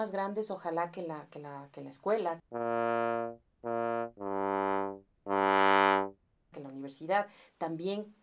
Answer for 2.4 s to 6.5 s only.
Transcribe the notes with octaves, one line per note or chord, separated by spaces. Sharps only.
A#2
A#2
G2
G2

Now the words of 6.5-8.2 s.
que la universidad también